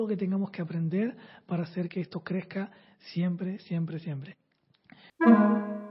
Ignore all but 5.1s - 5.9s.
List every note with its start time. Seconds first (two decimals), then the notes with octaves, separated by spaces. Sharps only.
5.20 E4
5.25 A#3
5.31 G#3